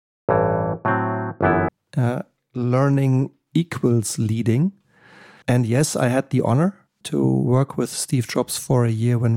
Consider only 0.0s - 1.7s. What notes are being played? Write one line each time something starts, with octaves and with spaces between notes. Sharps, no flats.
A1 G2 E3
A2 F#3 C4
G1 F#2 E3 B3 E4